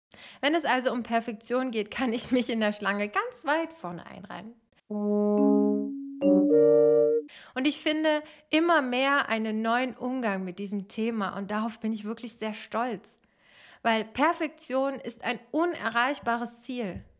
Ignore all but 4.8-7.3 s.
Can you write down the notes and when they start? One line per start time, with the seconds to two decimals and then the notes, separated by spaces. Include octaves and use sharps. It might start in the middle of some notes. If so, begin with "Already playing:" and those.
4.91 G#3
5.38 C#4
6.21 F#3 G3 D4 C#5
6.50 D3 A#4 D5